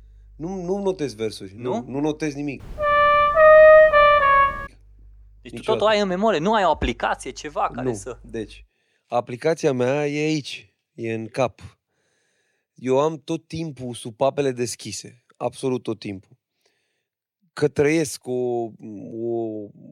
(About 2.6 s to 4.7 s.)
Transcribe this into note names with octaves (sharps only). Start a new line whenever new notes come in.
D5
D#5
D5
C#5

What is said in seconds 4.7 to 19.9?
Deci tu Niciodată. totul ai în memorie, nu ai o aplicație, ceva care nu. să... Deci, aplicația mea e aici, e în cap. Eu am tot timpul supapele deschise, absolut tot timpul. Că trăiesc o, o,